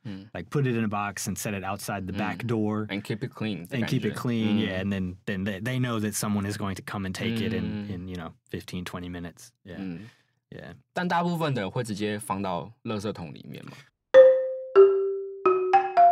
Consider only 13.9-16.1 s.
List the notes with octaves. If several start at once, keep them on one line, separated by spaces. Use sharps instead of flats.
C5
G4
F#4
G5
F5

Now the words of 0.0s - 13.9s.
嗯，like put it in a box and set it outside the back door and keep it clean and keep it clean. Yeah, and then then they they know that someone is going to come and take it in in you know fifteen twenty minutes. Yeah, yeah. 但大部分的会直接放到垃圾桶里面吗？